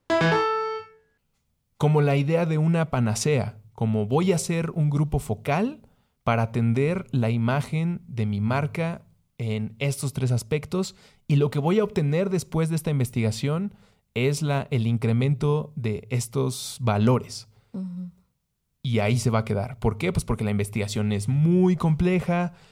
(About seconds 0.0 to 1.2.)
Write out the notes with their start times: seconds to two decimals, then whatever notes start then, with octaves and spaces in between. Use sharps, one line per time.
0.10 E4
0.21 E3
0.32 A4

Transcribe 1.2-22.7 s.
como la idea de una panacea, como voy a ser un grupo focal para atender la imagen de mi marca en estos tres aspectos y lo que voy a obtener después de esta investigación es la, el incremento de estos valores. Y ahí se va a quedar. ¿Por qué? Pues porque la investigación es muy compleja,